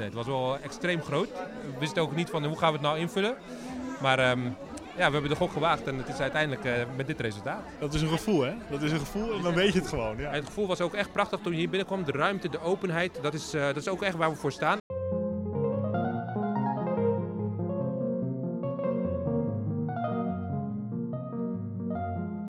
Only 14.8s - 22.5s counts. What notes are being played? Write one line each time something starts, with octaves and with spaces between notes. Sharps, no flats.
F#2 C5
F3 G#3
F#2
G#4
C#3 G#3 A#4
C5
G#2 C#5
D#5
F3 A#3 F5
F#5
A#2
F#5
G#3
F5
C3 A#5
G#5
F3 G#3 D#5
C5
G#2 A#4
F3 G#3
G#2 G#4
F3 G#3
C#5
C3 C5
F#3 A#3
C3
F3 A#3
C3 C#5
C#5
F#3 A#3 C5
F2 C#5
C3 D#3 A#3
G#2
D#3 A#3
A#2 F#5
F5
D#5
F#3 A#3 F5
F#2
C#3 G#3
A#2
F3 A#3
C3 D#5
F#3 A#3
G#2
F#3 A#3
D#5
F#2 F5
F3 G#3